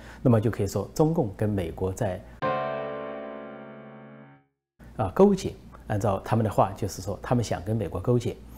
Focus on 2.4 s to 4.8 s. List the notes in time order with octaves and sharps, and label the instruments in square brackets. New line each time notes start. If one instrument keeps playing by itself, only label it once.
[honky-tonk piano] C#2 C#4 [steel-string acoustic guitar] A3 C4 [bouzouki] F#4 B4 [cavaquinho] C5 D5